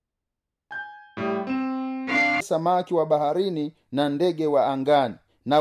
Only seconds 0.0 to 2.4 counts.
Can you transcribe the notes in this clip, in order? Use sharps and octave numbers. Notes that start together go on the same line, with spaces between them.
G#5 G6
A2 G3
C4 E7
D4 F5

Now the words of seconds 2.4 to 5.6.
samaki wa baharini na ndege wa angani na